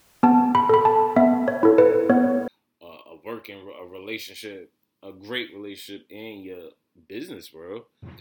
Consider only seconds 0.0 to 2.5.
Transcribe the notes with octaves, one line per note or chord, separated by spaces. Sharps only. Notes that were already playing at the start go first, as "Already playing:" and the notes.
B3 A5
B5
A4 B5
A5
B3 E5
C#5
E4 A4
B4
B3 C#5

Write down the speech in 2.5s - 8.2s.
a, a working a relationship, a great relationship, and your business, bro.